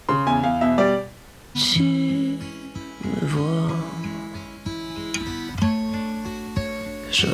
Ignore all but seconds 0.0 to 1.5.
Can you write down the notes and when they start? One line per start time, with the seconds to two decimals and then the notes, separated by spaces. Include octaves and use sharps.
0.09 C#3 C6
0.26 E2 G#5
0.43 E2 F5
0.61 B2 E5
0.78 G3 D5